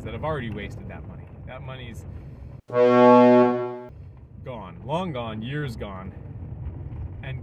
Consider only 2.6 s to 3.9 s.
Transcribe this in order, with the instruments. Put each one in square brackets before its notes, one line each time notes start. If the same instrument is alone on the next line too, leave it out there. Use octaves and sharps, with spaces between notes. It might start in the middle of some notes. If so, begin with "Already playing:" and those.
[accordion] B2